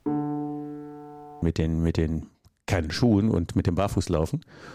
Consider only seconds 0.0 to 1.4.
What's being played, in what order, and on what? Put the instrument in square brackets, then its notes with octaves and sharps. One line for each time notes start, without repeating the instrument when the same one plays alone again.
[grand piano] D3